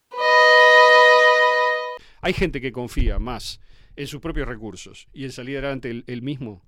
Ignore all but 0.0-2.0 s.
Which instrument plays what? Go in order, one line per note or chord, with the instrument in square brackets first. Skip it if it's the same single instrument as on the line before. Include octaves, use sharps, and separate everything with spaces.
[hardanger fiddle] B4 D#5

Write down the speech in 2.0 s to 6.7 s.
Hay gente que confía más en sus propios recursos y en salir adelante él, él mismo.